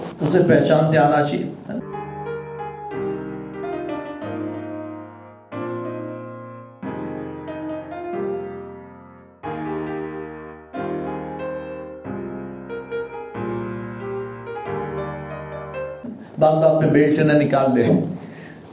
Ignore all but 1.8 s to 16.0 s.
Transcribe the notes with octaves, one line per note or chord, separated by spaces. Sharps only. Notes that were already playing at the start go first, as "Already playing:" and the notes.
Already playing: D#2 D3 G3
G#4
A#4
G#4
C2 C3 D#3 G4
G4
F4
D#4
D4
D4
G#2 F3 A#3 D#4
D#4
A#2 F3 C4 D4
D#4
F2 C3 D#3 G#3
D#4
D#4
F4
F4
F2 C3 G3 A#3 G4
D#2 D#3 A#3 G#4
G4
G4
D#2 D#3 G3 C4 F4
G#4
C5
C2 C3 F3 G#3
A#4
A#4
G#4
C2 A#2 F3
G4
A#4
G#4
D#2 D3 G3 A#3 G4
D5
D#5
D5
C5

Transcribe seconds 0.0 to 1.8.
اسے پہچانتے آنا چاہیے